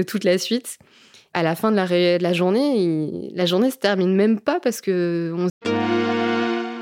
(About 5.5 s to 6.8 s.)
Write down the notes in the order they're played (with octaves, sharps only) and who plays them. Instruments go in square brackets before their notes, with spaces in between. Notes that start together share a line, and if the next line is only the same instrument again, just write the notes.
[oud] G#2 A#4 [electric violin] A#3 [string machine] F4 F#5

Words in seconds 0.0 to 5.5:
toute la suite à la fin de la, journée, la journée se termine même pas parce que on